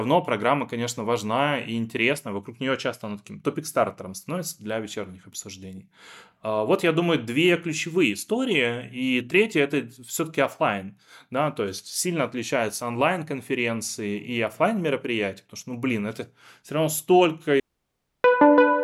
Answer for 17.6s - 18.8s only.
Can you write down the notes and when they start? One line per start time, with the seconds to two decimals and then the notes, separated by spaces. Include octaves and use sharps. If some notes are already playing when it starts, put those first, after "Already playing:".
18.24 B4
18.41 D4
18.58 B4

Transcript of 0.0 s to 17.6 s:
равно программа, конечно, важна и интересна. Вокруг нее часто она таким топик-стартером становится для вечерних обсуждений. Э, вот, я думаю, две ключевые истории. И третья– это все-таки офлайн. Да, то есть сильно отличаются онлайн-конференции и офлайн мероприятия, потому что, ну, блин, это все равно столько